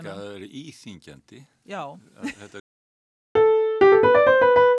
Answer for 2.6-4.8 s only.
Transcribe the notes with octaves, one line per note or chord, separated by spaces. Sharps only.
A4
G4
A4
B4
D5
C5
B4
B4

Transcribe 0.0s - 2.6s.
að það eru íþingjandi. Já. Þetta